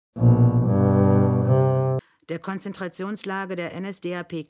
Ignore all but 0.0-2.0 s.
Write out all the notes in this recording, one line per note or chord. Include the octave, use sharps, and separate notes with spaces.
A#1 B2
G2 B2
C3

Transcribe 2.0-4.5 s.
der Konzentrationslage der NSDAP